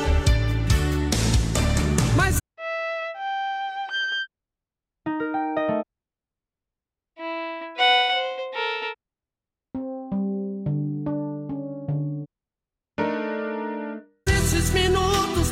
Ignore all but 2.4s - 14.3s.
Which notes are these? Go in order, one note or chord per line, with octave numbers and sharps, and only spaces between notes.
E5
G5
G6
D#4
A#4
G5
D#5
A3
E4
B4 F#5
C5
A4 A#4
C4
G3
D3
D4
C#4
D3
A3 D4 D#4 A#4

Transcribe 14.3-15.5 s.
esses minutos